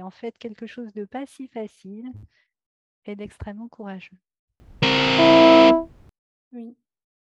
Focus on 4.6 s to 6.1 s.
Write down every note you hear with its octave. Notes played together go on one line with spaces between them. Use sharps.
C4 A#4
E4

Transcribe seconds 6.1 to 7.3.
Oui,